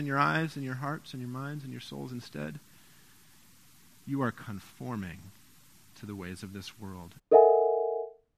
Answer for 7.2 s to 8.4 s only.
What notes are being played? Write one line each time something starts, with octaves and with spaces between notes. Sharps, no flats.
A4 A#4 D#5 E5 F#5 G#5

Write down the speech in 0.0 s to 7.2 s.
your eyes and your hearts and your minds and your souls instead, you are conforming to the ways of this world.